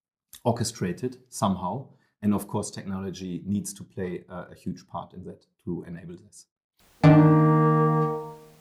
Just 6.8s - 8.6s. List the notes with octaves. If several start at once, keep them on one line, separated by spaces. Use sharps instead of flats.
D#3 A#3 D4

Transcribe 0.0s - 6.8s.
orchestrated somehow. And of course, technology needs to play a, a, huge part in that to enable this.